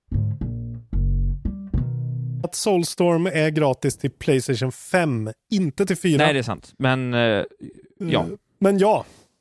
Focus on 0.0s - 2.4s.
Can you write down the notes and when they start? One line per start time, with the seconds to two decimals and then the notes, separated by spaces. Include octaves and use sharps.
0.12 G#2 D3
0.41 A#1
0.93 F#1
1.45 G3
1.74 B2 D#3